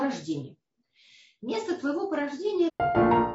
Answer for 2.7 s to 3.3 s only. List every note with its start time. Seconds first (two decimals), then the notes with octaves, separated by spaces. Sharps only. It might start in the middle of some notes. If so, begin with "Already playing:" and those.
2.80 F5
2.95 A#1 A#2 A3 F5
3.11 A#5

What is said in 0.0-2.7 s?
рождения. Место твоего порождения–